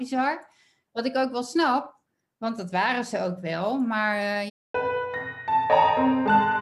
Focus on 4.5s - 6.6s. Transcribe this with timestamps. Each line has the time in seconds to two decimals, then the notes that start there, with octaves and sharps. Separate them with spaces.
4.74 B4
5.14 A#6
5.48 A5
5.70 C#5 D#5 G5 A5 A#5
5.97 C4
6.26 G#3 A5 F#6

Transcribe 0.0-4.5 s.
bizar. Wat ik ook wel snap, want dat waren ze ook wel. Maar eh,